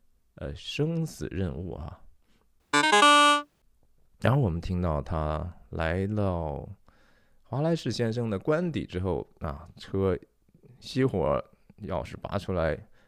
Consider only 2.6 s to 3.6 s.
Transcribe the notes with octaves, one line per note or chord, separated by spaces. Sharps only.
D3
D#4
G#3
D4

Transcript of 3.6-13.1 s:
然后我们听到他来到华莱士先生的官邸之后啊，车熄火，钥匙拔出来，